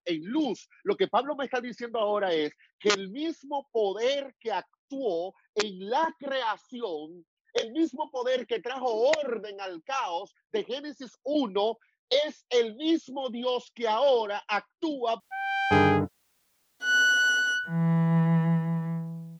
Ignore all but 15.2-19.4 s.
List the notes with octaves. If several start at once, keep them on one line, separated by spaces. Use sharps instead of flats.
G5
G2 D3 D#3 G#4
F#6
E3